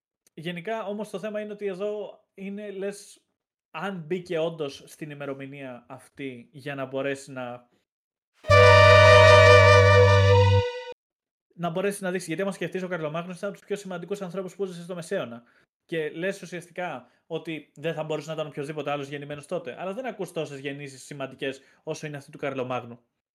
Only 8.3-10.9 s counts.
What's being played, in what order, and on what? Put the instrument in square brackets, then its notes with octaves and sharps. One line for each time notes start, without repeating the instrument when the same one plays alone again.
[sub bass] G2 [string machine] B4 A#5 [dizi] D5 [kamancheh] D#5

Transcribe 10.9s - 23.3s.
να μπορέσει να δείξει. Γιατί άμα σκεφτείς ο Καρλομάγνος ήταν από τους πιο σημαντικούς ανθρώπους που ζούσε στο Μεσαίωνα. Και λες ουσιαστικά ότι δεν θα μπορούσε να ήταν οποιοδήποτε άλλος γεννημένος τότε. Αλλά δεν ακούς τόσες γεννήσεις σημαντικές όσο είναι αυτή του Καρλομάγνου.